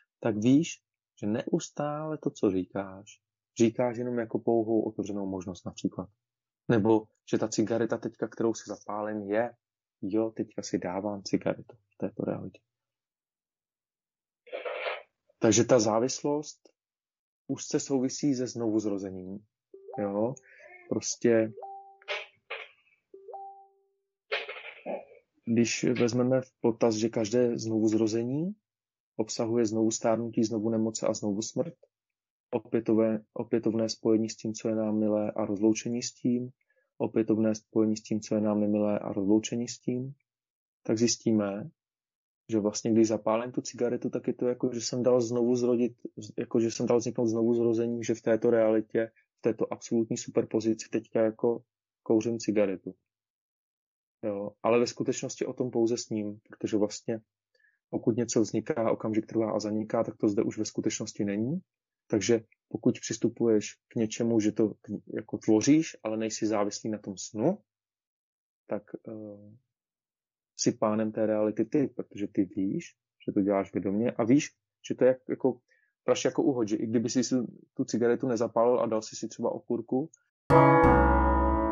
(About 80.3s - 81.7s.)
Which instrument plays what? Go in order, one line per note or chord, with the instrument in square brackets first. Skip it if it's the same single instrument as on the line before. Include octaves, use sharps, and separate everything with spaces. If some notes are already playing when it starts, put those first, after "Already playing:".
[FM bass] C#3 [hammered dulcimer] E3 C#4 D#4
[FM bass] C2 [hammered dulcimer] A2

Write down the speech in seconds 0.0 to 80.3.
tak víš, že neustále to, co říkáš, říkáš jenom jako pouhou otevřenou možnost například. Nebo že ta cigareta teďka, kterou si zapálím, je, jo, teďka si dávám cigaretu v této realitě. Takže ta závislost úzce souvisí se znovu zrozením. Jo? Prostě když vezmeme v potaz, že každé znovu zrození obsahuje znovu stárnutí, znovu nemoce a znovu smrt, opětové, opětovné spojení s tím, co je nám milé a rozloučení s tím, opětovné spojení s tím, co je nám nemilé a rozloučení s tím, tak zjistíme, že vlastně když zapálím tu cigaretu, tak je to jako, že jsem dal znovu zrodit, jako že jsem dal vzniknout znovu zrození, že v této realitě, v této absolutní superpozici teďka jako kouřím cigaretu. Jo, ale ve skutečnosti o tom pouze s ním, protože vlastně pokud něco vzniká, okamžik trvá a zaniká, tak to zde už ve skutečnosti není. Takže pokud přistupuješ k něčemu, že to jako tvoříš, ale nejsi závislý na tom snu, tak uh, si pánem té reality ty, protože ty víš, že to děláš vědomě a víš, že to je jako praš jako uhod, že i kdyby si tu cigaretu nezapálil a dal si si třeba okurku,